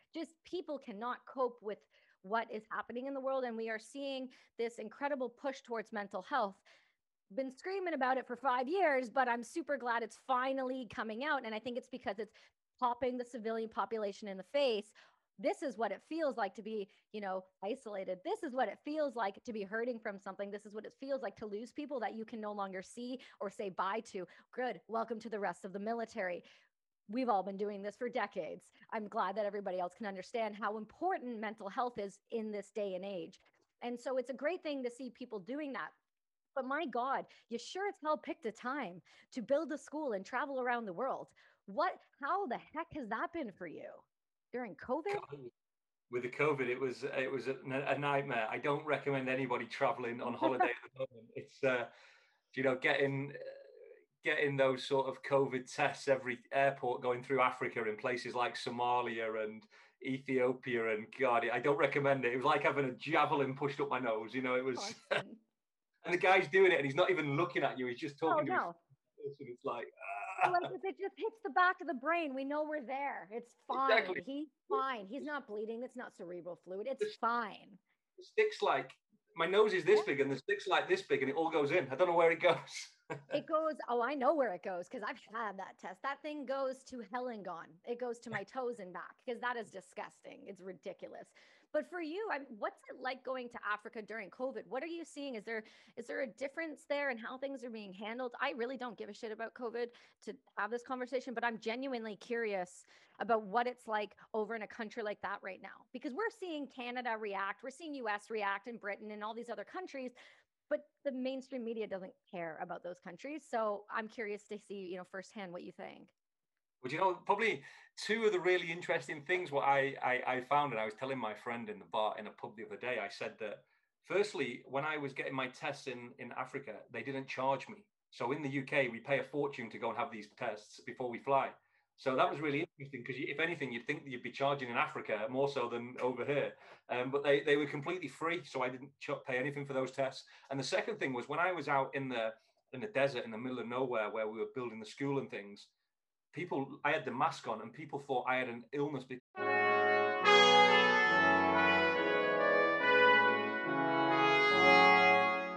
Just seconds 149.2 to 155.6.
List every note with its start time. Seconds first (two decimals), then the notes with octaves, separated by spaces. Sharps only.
149.37 A2 G#3 C#4 F#4
150.23 B2 F#3 B3 G#4
150.66 A4
151.08 F#2 E3 A3 C#4
151.52 B4
151.93 G#2 E3 G#3 B3 C#5
152.36 D5
152.79 A2 G#3 C#4 B4
153.23 F#4
153.65 C#3 E3 A3 C#4 F#4
154.09 G#4
154.51 A2 F#3 C#4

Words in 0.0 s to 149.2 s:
Just people cannot cope with what is happening in the world and we are seeing this incredible push towards mental health been screaming about it for five years, but I'm super glad it's finally coming out. And I think it's because it's popping the civilian population in the face this is what it feels like to be you know isolated. This is what it feels like to be hurting from something. This is what it feels like to lose people that you can no longer see or say bye to. Good. Welcome to the rest of the military. We've all been doing this for decades. I'm glad that everybody else can understand how important mental health is in this day and age. And so it's a great thing to see people doing that. But my God, you sure as hell picked a time to build a school and travel around the world. What, how the heck has that been for you? During COVID? With the COVID, it was it was a, a nightmare. I don't recommend anybody traveling on holiday at the moment. It's uh, you know getting getting those sort of COVID tests every airport going through Africa in places like Somalia and Ethiopia and God, I don't recommend it. It was like having a javelin pushed up my nose. You know, it was. and the guy's doing it, and he's not even looking at you. He's just talking oh, to his. And it's like, ah. like if it just hits the back of the brain, we know we're there. It's fine. Exactly. He's fine. He's not bleeding. It's not cerebral fluid. It's the, fine. Stick's like my nose is this big and the stick's like this big and it all goes in. I don't know where it goes. it goes, oh, I know where it goes because I've had that test. That thing goes to hell and gone. It goes to my toes and back because that is disgusting. It's ridiculous. But for you, I'm, what's it like going to Africa during COVID? What are you seeing? Is there is there a difference there in how things are being handled? I really don't give a shit about COVID to have this conversation, but I'm genuinely curious about what it's like over in a country like that right now because we're seeing Canada react, we're seeing US react and Britain and all these other countries, but the mainstream media doesn't care about those countries. So I'm curious to see, you know, firsthand what you think. Well, you know, probably two of the really interesting things what I, I, I found, and I was telling my friend in the bar in a pub the other day, I said that firstly, when I was getting my tests in, in Africa, they didn't charge me. So in the UK, we pay a fortune to go and have these tests before we fly. So that was really interesting because if anything, you'd think that you'd be charging in Africa more so than over here. Um, but they, they were completely free. So I didn't pay anything for those tests. And the second thing was when I was out in the, in the desert in the middle of nowhere where we were building the school and things, people, I had the mask on and people thought I had an illness.